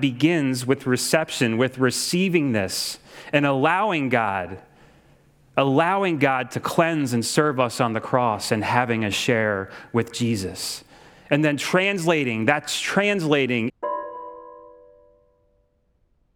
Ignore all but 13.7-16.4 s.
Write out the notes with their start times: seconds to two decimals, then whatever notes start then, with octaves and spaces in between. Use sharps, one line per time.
13.83 E4 B4 D5 E5 B5 C6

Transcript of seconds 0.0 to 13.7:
begins with reception, with receiving this and allowing God, allowing God to cleanse and serve us on the cross and having a share with Jesus. And then translating, that's translating